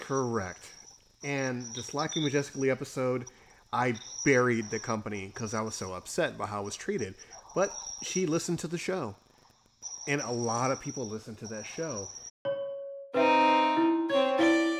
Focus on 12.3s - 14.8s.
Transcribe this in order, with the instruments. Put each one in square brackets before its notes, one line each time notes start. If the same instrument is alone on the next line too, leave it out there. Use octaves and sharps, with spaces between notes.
[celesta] C#5
[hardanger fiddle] C4 D#4 [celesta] B4 E5
[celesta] E4
[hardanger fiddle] C4 C#5 [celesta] G#6
[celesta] E4 F5 G7 [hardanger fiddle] D5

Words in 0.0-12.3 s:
Correct. And the Slacking Majestically episode, I buried the company because I was so upset by how I was treated. But she listened to the show, and a lot of people listened to that show,